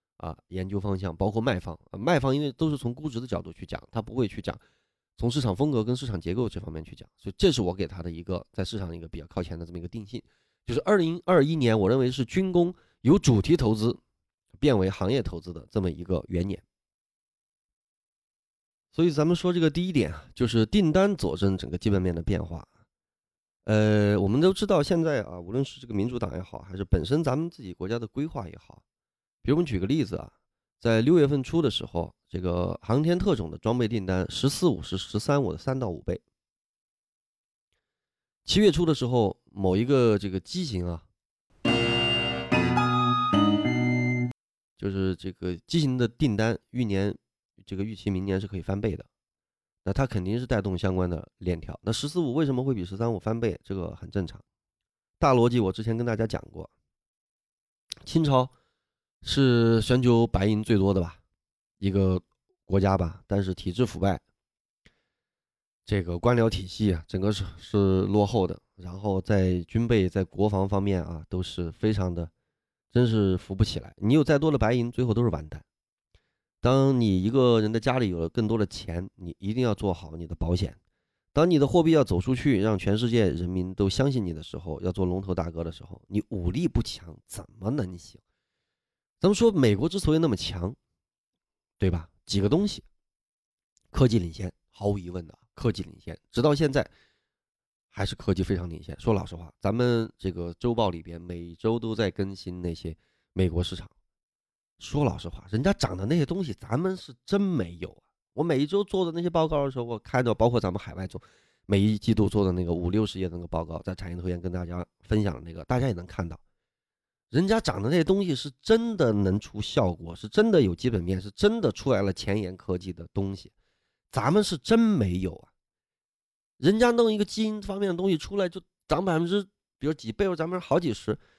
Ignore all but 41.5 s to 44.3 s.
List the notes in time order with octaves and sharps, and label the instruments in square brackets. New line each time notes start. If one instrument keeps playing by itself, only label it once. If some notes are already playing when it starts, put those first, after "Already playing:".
[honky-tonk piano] C2 A#2 [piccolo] F7
[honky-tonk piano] F2 D#7 F7 [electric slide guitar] B2 [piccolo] A6
[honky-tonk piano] G#5 F6 [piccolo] D#6
[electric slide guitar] G#2 [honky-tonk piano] D4 D#4 F#7
[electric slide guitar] B2 [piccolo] C7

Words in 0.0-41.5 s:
啊研究方向，包括卖方。啊卖方因为都是从估值的角度去讲，他不会去讲从市场风格跟市场结构这方面去讲。所以这是我给他的一个在市场一个比较靠前的这么一个定性，就是二零二一年，我认为是军工由主题投资变为行业投资的这么一个元年。所以咱们说这个第一点啊，就是订单佐证整个基本面的变化。呃，我们都知道，现在啊，无论是这个民主党也好，还是本身咱们自己国家的规划也好，比如我们举个例子啊，在六月份初的时候，这个航天特种的装备订单十四五是十三五的三到五倍。七月初的时候，某一个这个机型啊，